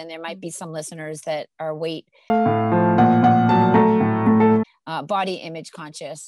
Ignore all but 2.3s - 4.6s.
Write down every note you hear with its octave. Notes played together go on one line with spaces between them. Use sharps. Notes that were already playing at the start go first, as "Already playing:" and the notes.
Already playing: A3 F5
A2
F3
A#2 F#5
A#2 F#5
F#3 A5
A3 A#5
A2
A3
A4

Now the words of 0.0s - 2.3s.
And there might be some listeners that are weight,